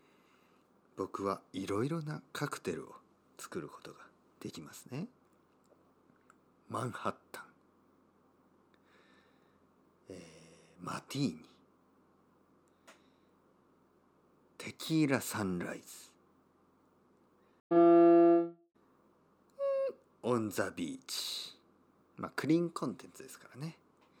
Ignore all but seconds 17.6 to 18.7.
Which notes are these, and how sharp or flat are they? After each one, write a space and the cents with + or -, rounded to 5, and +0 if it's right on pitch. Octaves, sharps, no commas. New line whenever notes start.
F3 -45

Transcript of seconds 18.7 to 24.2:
オン・ザ・ビーチ。まあ、クリーンコンテンツですからね。